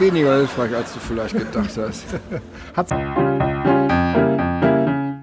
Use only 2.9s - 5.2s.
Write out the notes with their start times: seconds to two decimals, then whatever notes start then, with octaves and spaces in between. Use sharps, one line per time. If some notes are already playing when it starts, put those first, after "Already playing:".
2.91 C#2
3.16 C#3 G3 C#4 F4
3.40 C#2
3.65 C#3 G3 C#4 F4
3.89 F2
4.13 C#3 G3 A#3 E4
4.38 F2
4.62 C#3 G3 A#3 E4
4.87 C#3